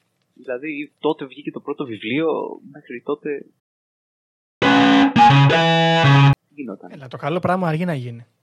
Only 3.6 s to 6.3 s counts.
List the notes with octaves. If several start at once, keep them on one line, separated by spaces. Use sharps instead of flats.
C#4 B4
A#3 G#5
C#3
B4 E5
C#3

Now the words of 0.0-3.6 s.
Δηλαδή τότε βγήκε το πρώτο βιβλίο, μέχρι τότε